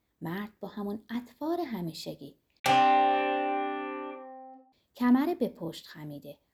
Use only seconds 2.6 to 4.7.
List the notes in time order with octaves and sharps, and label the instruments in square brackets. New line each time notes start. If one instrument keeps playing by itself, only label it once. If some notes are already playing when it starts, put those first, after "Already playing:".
[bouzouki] C4 [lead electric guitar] D4 G4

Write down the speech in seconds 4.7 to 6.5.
کمر به پشت خمیده.